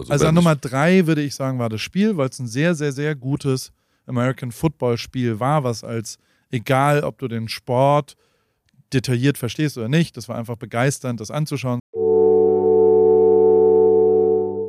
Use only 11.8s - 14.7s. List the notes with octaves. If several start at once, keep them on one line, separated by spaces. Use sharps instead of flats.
G2 F#4 A4